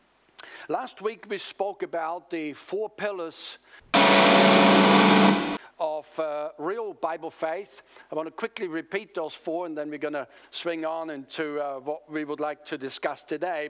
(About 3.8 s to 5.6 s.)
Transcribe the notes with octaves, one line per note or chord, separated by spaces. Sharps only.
G2 C#3 E3 F#3 A3 C#4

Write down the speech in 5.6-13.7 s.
of uh, real Bible faith. I want to quickly repeat those four and then we're going to swing on into uh, what we would like to discuss today.